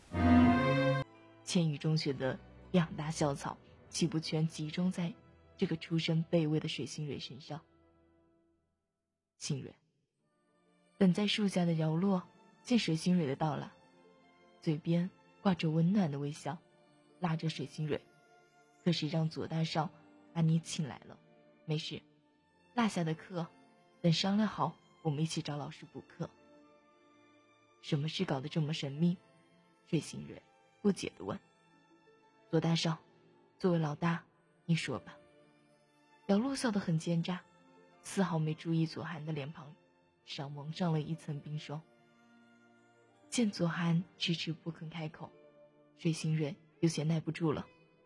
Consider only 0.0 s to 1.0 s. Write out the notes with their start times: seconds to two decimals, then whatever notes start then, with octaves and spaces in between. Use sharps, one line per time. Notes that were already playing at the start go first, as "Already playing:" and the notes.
0.14 F2 B3 D#4 F4
0.49 C#3 C5